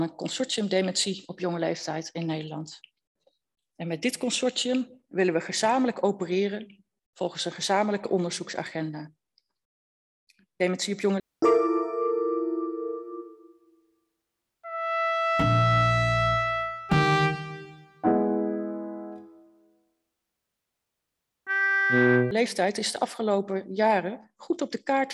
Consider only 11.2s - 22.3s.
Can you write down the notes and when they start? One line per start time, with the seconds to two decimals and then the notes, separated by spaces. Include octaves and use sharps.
11.42 E4 F4 A4 A#4 D6
14.66 E5
15.39 A#1 D4
16.91 D3 D#3 G4
18.04 G#3 B3 E4 F#5
21.49 G4
21.91 B2